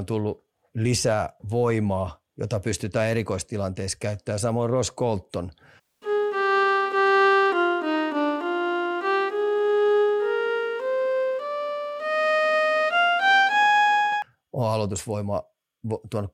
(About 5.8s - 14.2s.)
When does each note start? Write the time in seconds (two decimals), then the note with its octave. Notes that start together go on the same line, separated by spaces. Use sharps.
6.04 G#4
6.34 G4
6.94 G4
7.54 F4
7.84 D#4
8.13 D4
8.44 F4
9.03 G4
9.33 G#4
10.22 A#4
10.82 C5
11.42 D5
12.01 D#5
12.92 F5
13.21 G5
13.51 G#5